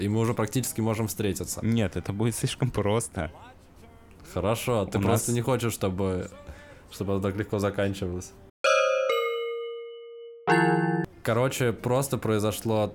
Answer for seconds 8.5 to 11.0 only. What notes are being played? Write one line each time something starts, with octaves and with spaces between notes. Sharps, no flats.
C5 C#5 D#5 D#6 E6
A#4 F#7
D#3 F3 E4 F4 A6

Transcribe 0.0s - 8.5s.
И мы уже практически можем встретиться. Нет, это будет слишком просто. Хорошо, ты У просто нас... не хочешь, чтобы, чтобы это так легко заканчивалось.